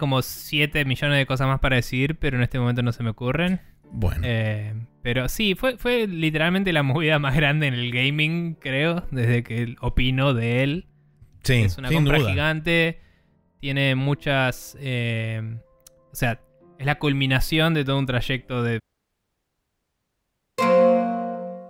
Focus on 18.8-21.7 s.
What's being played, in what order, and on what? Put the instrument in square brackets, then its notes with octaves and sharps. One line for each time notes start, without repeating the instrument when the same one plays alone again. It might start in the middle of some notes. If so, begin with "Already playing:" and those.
[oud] F#3 A#3 C5